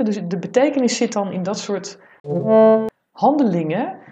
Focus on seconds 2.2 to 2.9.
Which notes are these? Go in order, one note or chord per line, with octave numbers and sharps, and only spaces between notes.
D3
F3
C#3
A3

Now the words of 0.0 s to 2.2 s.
Dus de betekenis zit dan in dat soort